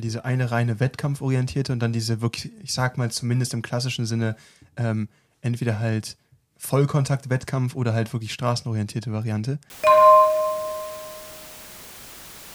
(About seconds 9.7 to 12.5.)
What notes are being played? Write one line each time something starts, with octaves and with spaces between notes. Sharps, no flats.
D#5 C6